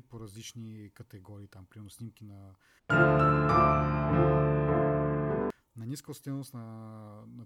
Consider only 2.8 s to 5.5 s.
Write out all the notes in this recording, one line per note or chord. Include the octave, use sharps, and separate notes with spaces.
D2 D3 F3 F6
E6
D2 D3 F3 D6
D2 D3 F3
D2 D3 F3
D3 G3 B3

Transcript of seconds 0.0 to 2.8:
по различни категории, там, примерно снимки на,